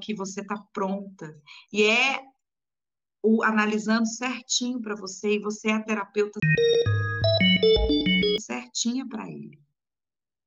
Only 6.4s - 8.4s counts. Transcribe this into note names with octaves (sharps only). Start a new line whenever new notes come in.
D#3
A#4
A#4
G#2
E5
F#3
A4
G#1
D4
F#3
G#4